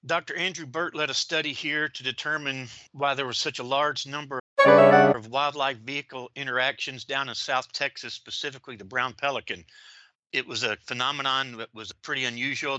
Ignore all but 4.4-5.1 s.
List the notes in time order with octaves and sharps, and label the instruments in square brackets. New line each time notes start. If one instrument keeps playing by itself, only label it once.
[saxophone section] C#5
C#3 G3 D4 B4 D5
C#5 E5
D5 F#5